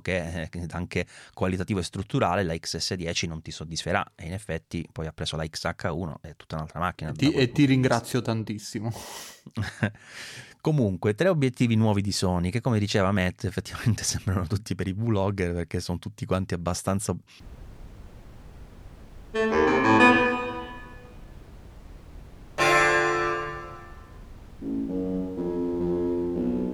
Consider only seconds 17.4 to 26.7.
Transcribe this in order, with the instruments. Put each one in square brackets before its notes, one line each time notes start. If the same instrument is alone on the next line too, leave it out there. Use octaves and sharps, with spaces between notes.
[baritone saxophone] A3
D#2
C3
A2
B3
[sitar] D3 C4 F4
[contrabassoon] A1
F#2
F2
F2
B1